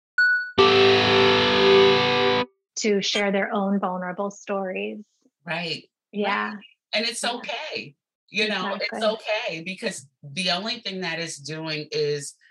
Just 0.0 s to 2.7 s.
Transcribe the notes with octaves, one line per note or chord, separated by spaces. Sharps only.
F#6
B3 G4 A4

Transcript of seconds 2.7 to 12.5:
to share their own vulnerable stories. Right. Yeah. Right. And it's okay. You know, exactly. it's okay because the only thing that is doing is